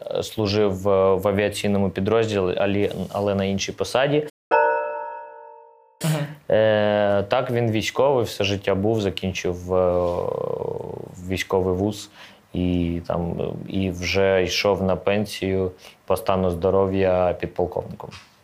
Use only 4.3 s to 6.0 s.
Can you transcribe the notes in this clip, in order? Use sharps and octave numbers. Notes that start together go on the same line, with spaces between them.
A#4 C5 D5 A5 A#5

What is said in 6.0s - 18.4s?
Мгм. Е, так, він військовий, все життя був, закінчив е, військовий вуз і, там, і вже йшов на пенсію по стану здоров'я підполковником.